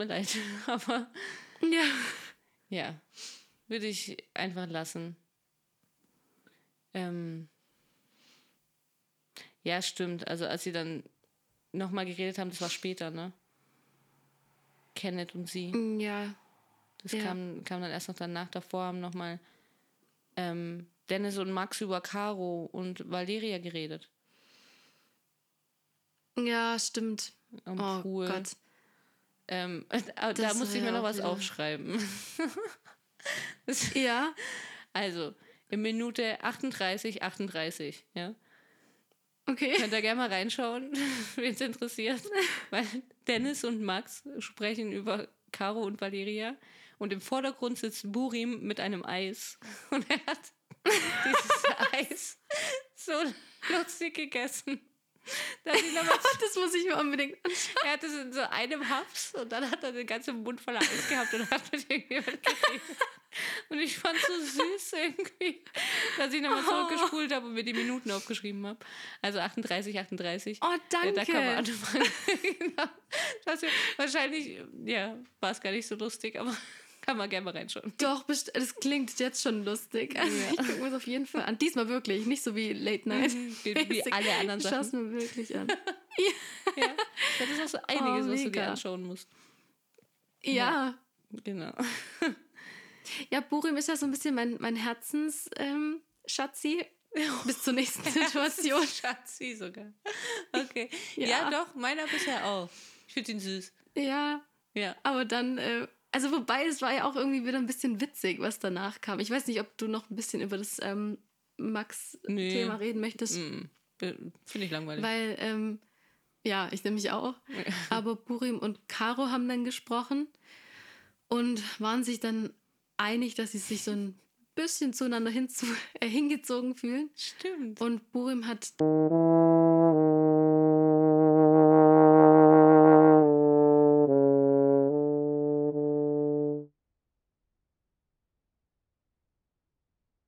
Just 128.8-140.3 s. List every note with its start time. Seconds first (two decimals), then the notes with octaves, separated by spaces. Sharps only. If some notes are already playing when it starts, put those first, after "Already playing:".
Already playing: D#3
129.10 E3
129.92 D#3
133.24 D3
134.07 C#3
134.90 D3
135.73 D3